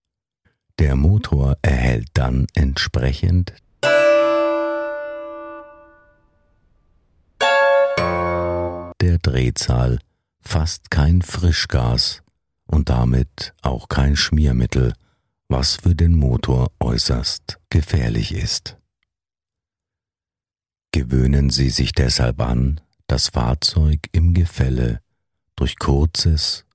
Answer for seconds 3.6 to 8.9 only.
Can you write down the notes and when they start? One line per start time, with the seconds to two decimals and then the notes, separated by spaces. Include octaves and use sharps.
3.83 D4 E4 B4
7.41 C#5 F5 A5
7.97 F2 C#6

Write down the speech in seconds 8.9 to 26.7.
der Drehzahl fast kein Frischgas und damit auch kein Schmiermittel, was für den Motor äußerst gefährlich ist. Gewöhnen Sie sich deshalb an, das Fahrzeug im Gefälle durch kurzes